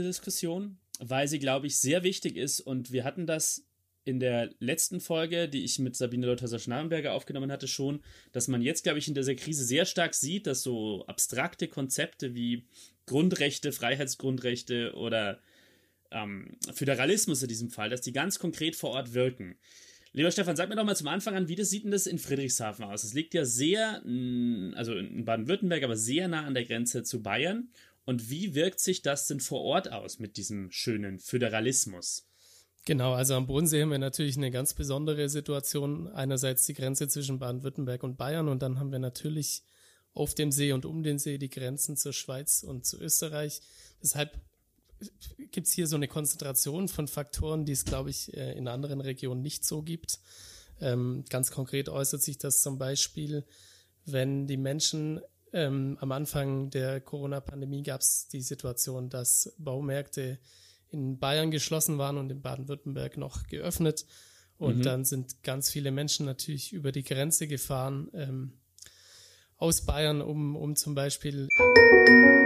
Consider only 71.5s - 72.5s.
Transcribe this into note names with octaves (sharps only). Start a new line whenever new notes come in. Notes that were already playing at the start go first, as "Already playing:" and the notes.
Already playing: D7
B4
A#4 A#6
F#4
B3 A#6
C#4